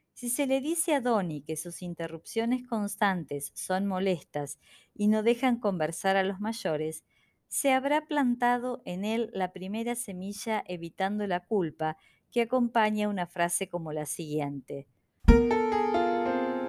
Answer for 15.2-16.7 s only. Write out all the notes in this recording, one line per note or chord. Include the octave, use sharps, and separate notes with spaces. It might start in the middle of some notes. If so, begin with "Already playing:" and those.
B3 A#4
A4
G#4
F4
C4